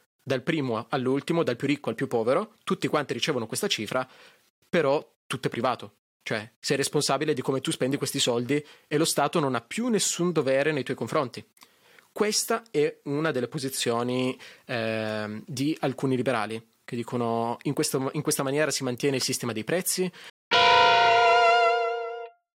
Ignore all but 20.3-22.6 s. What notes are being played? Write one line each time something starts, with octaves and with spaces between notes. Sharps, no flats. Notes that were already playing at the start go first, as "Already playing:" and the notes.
A#4 B4 F5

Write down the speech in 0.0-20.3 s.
dal primo all'ultimo, dal più ricco al più povero, tutti quanti ricevono questa cifra, però tutto è privato. Cioè, sei responsabile di come tu spendi questi soldi e lo Stato non ha più nessun dovere nei tuoi confronti. Questa è una delle posizioni eh, di alcuni liberali che dicono in, questo, in questa maniera si mantiene il sistema dei prezzi,